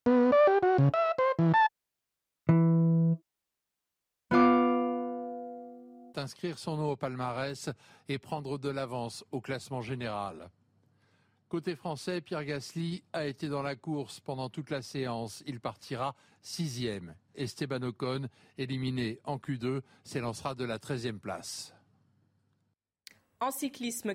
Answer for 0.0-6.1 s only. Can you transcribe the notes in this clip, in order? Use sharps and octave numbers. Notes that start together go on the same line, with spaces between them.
B3
D5
G4
F#4
C#3
E5
C5
E3
A5
E3
B3 F4 F5 D6